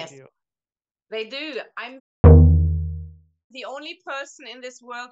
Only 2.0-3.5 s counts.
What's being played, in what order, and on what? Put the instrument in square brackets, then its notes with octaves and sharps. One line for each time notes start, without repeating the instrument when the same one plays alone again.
[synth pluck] E2 D#3